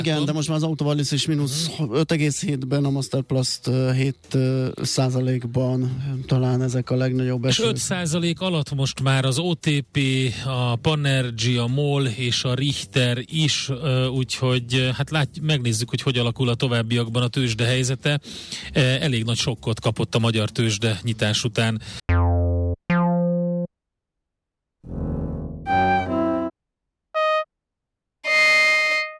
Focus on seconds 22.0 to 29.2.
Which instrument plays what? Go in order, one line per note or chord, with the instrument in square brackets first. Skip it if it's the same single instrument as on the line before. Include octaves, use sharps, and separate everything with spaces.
[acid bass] F2
F3
[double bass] F1 D#2
[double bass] F#2 F#3 [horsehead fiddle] G5
[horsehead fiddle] C4 [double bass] E4
[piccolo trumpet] D#5
[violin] D#5 C7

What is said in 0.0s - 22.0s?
Igen, de most már az autóvalliszt is mínusz 5,7-ben, a Masterplast 7%-ban talán ezek a legnagyobb És 5% alatt most már az OTP, a Panergy, a MOL és a Richter is, úgyhogy hát lát, megnézzük, hogy hogy alakul a továbbiakban a tőzsde helyzete. E, elég nagy sokkot kapott a magyar tőzsde nyitás után